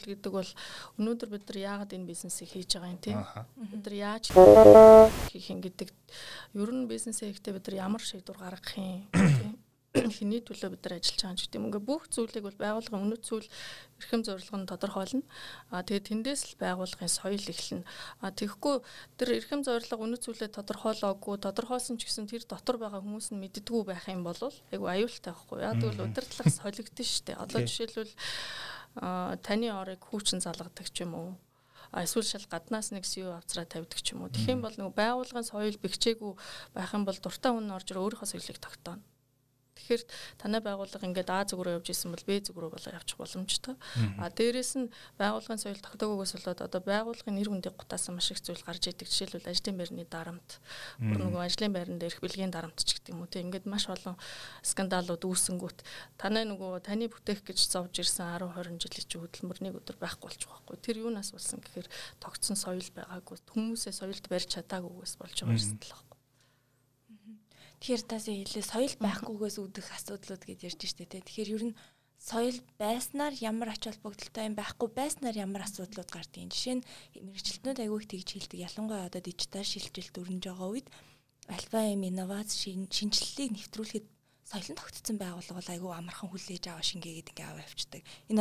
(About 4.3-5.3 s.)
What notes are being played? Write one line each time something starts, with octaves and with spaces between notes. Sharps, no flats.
F#3
G#2
A3
G#2
A3